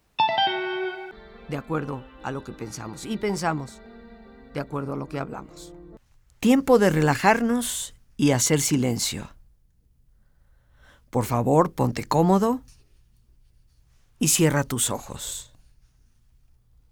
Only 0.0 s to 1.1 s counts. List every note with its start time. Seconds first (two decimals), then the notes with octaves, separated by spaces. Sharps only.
0.20 A5
0.29 E5
0.38 G5
0.47 F#4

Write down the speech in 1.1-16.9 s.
de acuerdo a lo que pensamos y pensamos de acuerdo a lo que hablamos. Tiempo de relajarnos y hacer silencio. Por favor, ponte cómodo y cierra tus ojos.